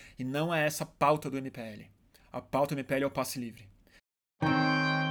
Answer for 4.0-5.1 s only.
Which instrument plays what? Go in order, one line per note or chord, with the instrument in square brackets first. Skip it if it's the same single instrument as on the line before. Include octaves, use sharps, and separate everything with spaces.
[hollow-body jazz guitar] D#3 C4 [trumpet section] G#3 C#5 G5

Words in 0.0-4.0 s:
E não é essa a pauta do MPL a pauta MPL é o passe livre.